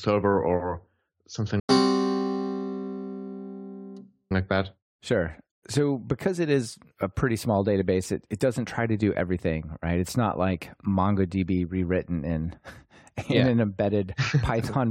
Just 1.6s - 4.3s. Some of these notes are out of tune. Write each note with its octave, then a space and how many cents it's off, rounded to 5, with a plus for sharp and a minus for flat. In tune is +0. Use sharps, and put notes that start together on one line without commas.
G3 +0 C4 -5 F#4 +0